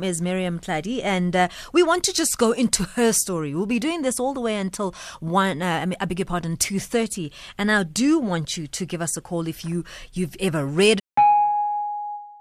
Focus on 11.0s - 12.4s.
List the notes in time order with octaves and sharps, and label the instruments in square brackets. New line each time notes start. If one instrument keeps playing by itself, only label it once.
[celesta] G#5